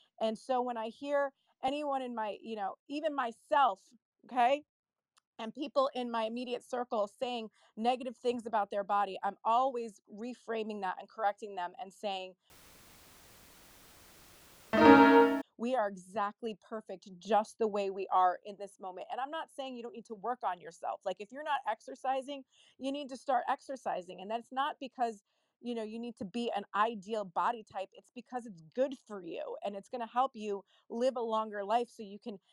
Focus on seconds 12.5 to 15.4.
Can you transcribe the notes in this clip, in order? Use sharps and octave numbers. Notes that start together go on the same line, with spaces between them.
A3 C#4 D#4 A#4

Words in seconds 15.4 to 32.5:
we are exactly perfect just the way we are in this moment. And I'm not saying you don't need to work on yourself. Like if you're not exercising, you need to start exercising. And that's not because you know you need to be an ideal body type it's because it's good for you and it's going to help you live a longer life so you can